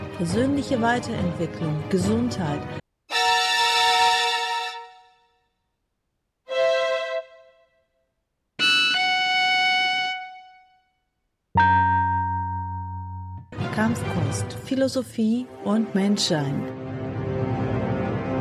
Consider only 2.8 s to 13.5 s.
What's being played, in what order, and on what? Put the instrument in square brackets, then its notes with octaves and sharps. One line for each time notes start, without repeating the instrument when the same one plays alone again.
[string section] A#4 F#5 A#5 E6 A6
C5 E5
[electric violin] E6 F#6
F#5
[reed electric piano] F#2 A#5 G6